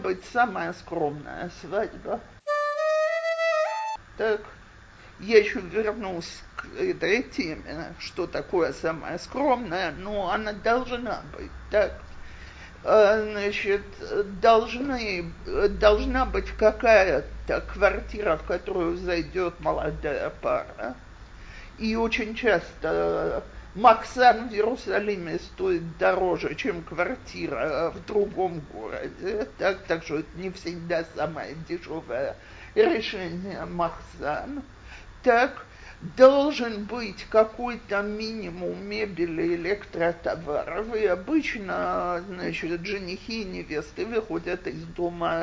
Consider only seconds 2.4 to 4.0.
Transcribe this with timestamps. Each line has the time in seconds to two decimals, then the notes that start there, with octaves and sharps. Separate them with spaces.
2.47 D5
2.76 D#5
3.07 E5
3.22 E5
3.37 E5
3.52 D#5
3.67 A5